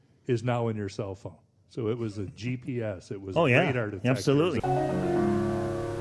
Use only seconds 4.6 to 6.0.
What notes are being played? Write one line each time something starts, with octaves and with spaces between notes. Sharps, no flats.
C#3 F#4
D#4
F#2 D#4
F4
G#2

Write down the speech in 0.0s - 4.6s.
is now in your cell phone. So it was a GPS, it was Oh, a yeah. radar detector, it was Absolutely.